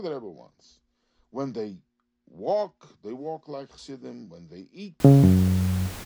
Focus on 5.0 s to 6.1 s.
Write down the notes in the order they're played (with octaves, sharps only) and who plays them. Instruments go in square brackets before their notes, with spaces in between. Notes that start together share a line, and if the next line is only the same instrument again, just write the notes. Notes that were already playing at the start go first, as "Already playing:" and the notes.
[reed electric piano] C#3
F#2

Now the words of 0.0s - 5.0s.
the Rebbe wants. When they walk, they walk like chassidim. When they eat,